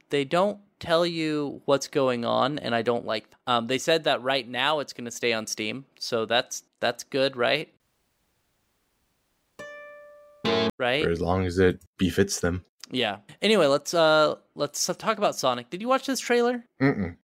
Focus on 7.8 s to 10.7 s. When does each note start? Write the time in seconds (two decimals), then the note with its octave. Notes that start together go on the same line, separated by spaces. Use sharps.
9.59 D5
10.45 F#2 A3 C#4 E4 C6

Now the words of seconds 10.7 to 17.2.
Right? for as long as it befits them Yeah. Anyway, let's uh let's talk about Sonic. Did you watch this trailer? Mm-mm.